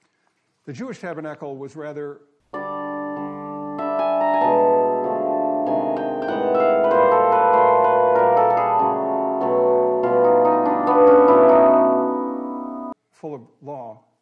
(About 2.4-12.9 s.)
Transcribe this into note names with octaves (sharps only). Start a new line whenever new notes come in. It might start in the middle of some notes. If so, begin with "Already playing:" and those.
D3 G3 D5
D3 G3
D3 G3 E5
G#5
A#5
G#5
B2 G#3 A5
D3 F3 A3
C3 D#3 G#3 G#5
G5
G5
A2 E3 G#3 F#5
E5
F5
B4
A#2 G3 C5
A4
B4
A#2 F#3 A3 C5
B4
A#2 G3 A#4
A4
A4
G#4
C#3 F#3 A3
B2 F#3 A3
B2 G3 F4
D#4
D#4
D3 G3 D4
B3
C#4
B2 F#3 A3 E4
D#4